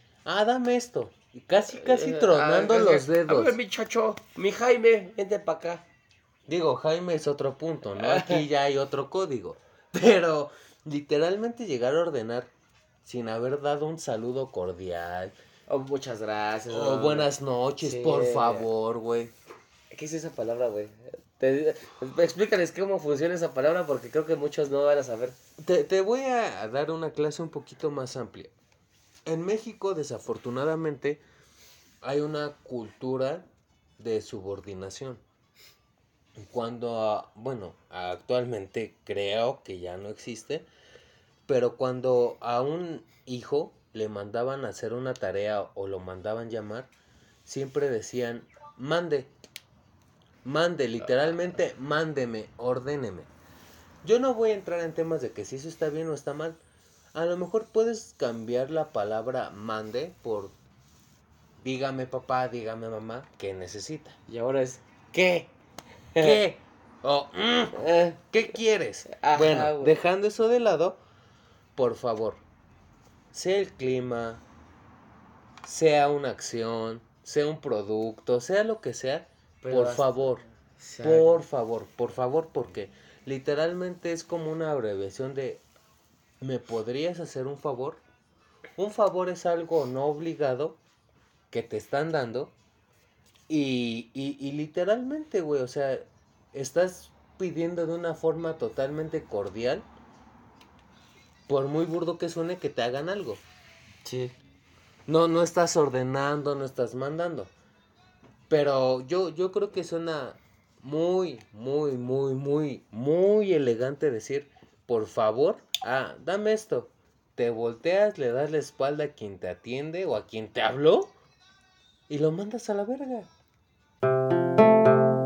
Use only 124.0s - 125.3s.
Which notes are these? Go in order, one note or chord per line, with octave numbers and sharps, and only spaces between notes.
C3
F3
A3
C3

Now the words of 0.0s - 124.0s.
Ah, dame esto. Y casi, casi Eh, tronando ah, los A dedos. ver, mi chacho, mi Jaime, vente para acá. Digo, Jaime es otro punto, ¿no? Aquí ya hay otro código. Pero literalmente llegar a ordenar sin haber dado un saludo cordial. Oh, muchas gracias. O oh, buenas noches, Sí. por favor, güey. ¿Qué es esa palabra, güey? Te- explícales cómo funciona esa palabra porque creo que muchos no van a saber. Te, te voy a dar una clase un poquito más amplia. En México, desafortunadamente, hay una cultura de subordinación. Cuando, ah, bueno, actualmente creo que ya no existe, pero cuando a un hijo le mandaban hacer una tarea o lo mandaban llamar, siempre decían, mande, mande, literalmente, mándeme, ordéneme. Yo no voy a entrar en temas de que si eso está bien o está mal. A lo mejor puedes cambiar la palabra mande por dígame papá, dígame mamá, ¿qué necesita? Y ahora es, ¿qué? ¿Qué? O, "Mm, Eh, ¿Qué quieres? Ajá, bueno, güey. dejando eso de lado, por favor, sea el clima, sea una acción, sea un producto, sea lo que sea, Pero por favor, por favor, por favor, porque literalmente es como una abreviación de ¿me podrías hacer un favor? Un favor es algo no obligado que te están dando y, y, y literalmente, güey, o sea, estás pidiendo de una forma totalmente cordial, por muy burdo que suene, que te hagan algo. Sí. No, no estás ordenando, no estás mandando. Pero yo, yo creo que suena muy, muy, muy, muy, muy elegante decir, por favor, ah, dame esto. Te volteas, le das la espalda a quien te atiende o a quien te habló y lo mandas a la verga.